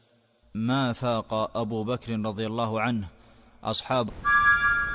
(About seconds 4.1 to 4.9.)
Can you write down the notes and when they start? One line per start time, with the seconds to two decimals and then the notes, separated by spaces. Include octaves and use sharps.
4.24 D6 F6 G#6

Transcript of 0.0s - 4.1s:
ما فاق أبو بكر رضي الله عنه أصحاب